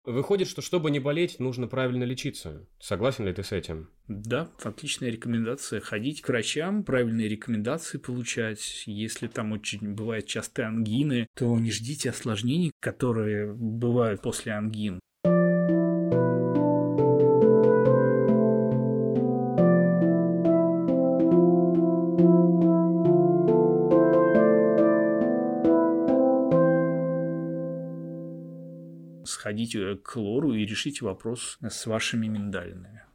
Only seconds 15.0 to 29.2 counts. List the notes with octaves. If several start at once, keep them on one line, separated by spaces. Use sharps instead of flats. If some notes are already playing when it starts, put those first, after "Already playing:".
F3 D5
E4
B2 B4
D4
C3 A4
A4
A3 B4
B4
C3 C5
A3
C3
B3
F3 D5
E4
E4 E5
C4
E4
F3 F4
E4
F3 E4
E4
D3 F4
B3 A4
E4 C5
C5
A3 D5
E4 D5
B3
E4 B4
C4
E3 C5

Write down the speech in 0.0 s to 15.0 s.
Выходит, что чтобы не болеть, нужно правильно лечиться. Согласен ли ты с этим? Да, отличная рекомендация. Ходить к врачам, правильные рекомендации получать. Если там очень бывают частые ангины, то не ждите осложнений, которые бывают после ангин.